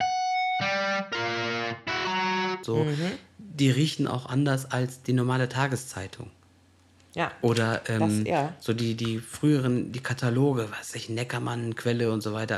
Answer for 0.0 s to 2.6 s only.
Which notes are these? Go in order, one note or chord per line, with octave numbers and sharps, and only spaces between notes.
F#5
G3
F4 A#4
E4 F#4
F#4 A#5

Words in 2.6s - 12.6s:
so, mhm. die riechen auch anders als die normale Tageszeitung. Ja. Oder ähm, das, ja. so die, die früheren, die Kataloge, was ich, Neckermann, Quelle und so weiter.